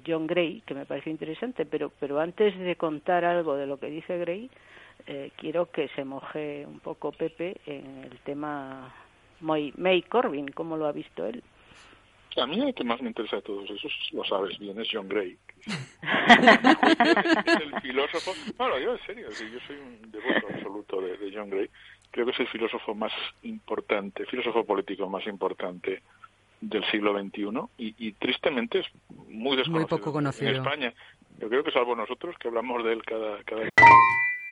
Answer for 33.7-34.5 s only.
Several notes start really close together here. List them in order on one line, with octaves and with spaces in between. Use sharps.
B6 A#5 D7 C6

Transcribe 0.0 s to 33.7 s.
John Gray que me pareció interesante, pero, pero antes de contar algo de lo que dice Gray, eh, quiero que se moje un poco Pepe en el tema May Corbyn, cómo lo ha visto él. A mí el que más me interesa de todos esos, lo sabes bien, es John Gray. el filósofo. Bueno, yo en serio, yo soy un devoto absoluto de, de John Gray. Creo que es el filósofo más importante, filósofo político más importante del siglo XXI y, y tristemente es muy desconocido poco conocido. en España. Yo creo que salvo nosotros, que hablamos de él cada, cada